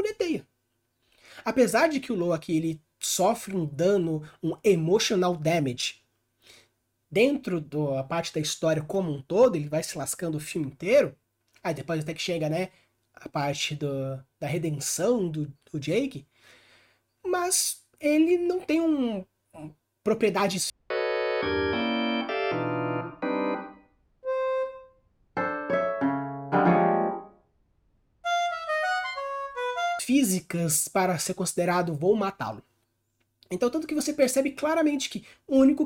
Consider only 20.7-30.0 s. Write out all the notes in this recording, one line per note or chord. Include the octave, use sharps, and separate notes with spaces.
F#4 A4 B4 C#5 D#5
E2 G2 D4 G4 A#4 G#6
A#3 C#4 E4 D5 G5
G4 A4 D5 E5 F5
B2 E3 D4 D#4 F4
G3 C4 D4 D#4 B4
C5
D4 A4 C5
C#5 E5
C#3
D3 G3 G#3 A#3
F3 G3 G#3 C#5
F5
E5
D#5
F#5
C6
C#5
B4
F5